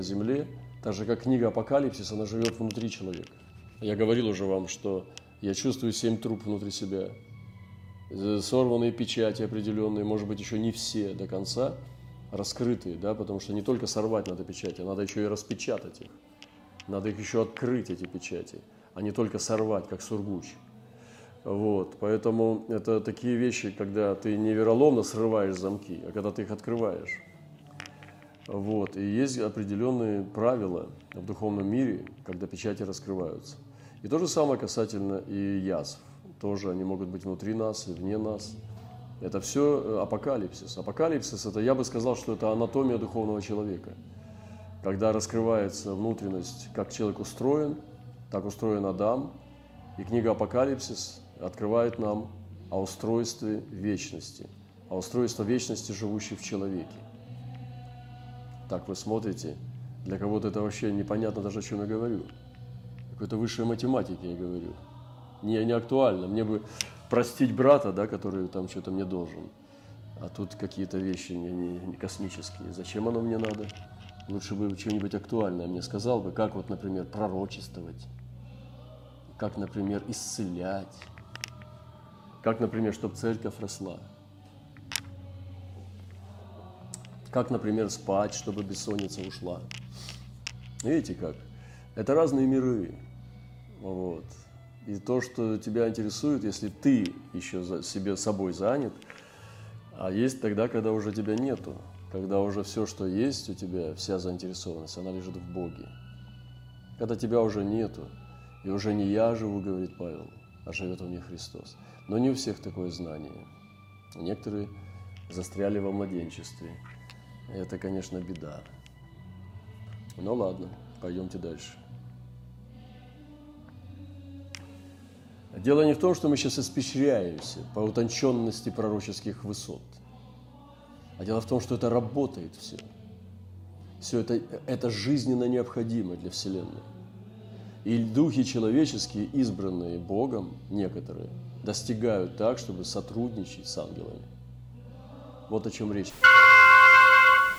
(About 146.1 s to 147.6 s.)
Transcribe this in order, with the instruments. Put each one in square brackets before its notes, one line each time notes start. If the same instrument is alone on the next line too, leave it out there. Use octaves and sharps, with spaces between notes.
[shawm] C5 [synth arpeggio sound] C#6 F6 F#6